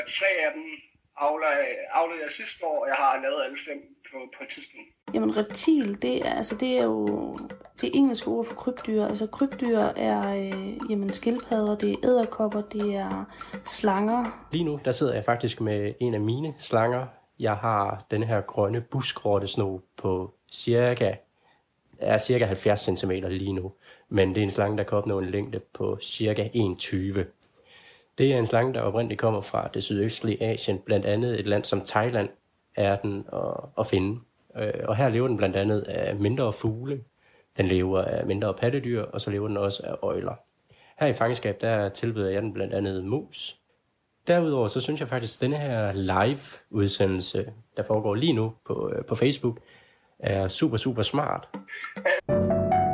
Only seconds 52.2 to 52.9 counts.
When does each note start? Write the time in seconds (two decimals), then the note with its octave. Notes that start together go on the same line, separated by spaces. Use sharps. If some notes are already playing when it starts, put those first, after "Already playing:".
52.29 G1 F#2 F#3 A3 D5
52.50 E5
52.71 F#5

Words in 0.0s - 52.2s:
tre af dem aflede jeg sidste år, og jeg har lavet alle fem på, på et tidspunkt. Jamen reptil, det er, altså, det er jo det engelske ord for krybdyr. Altså krybdyr er øh, jamen, skildpadder, det er æderkopper, det er slanger. Lige nu der sidder jeg faktisk med en af mine slanger. Jeg har den her grønne buskrottesno på cirka, er cirka 70 cm lige nu. Men det er en slange, der kan opnå en længde på cirka 1,20 det er en slange, der oprindeligt kommer fra det sydøstlige Asien, blandt andet et land som Thailand er den at, at finde. Øh, og her lever den blandt andet af mindre fugle, den lever af mindre pattedyr, og så lever den også af øjler. Her i fangenskab, der tilbyder jeg den blandt andet mus. Derudover så synes jeg faktisk, at denne her live-udsendelse, der foregår lige nu på, øh, på Facebook, er super, super smart. Ja,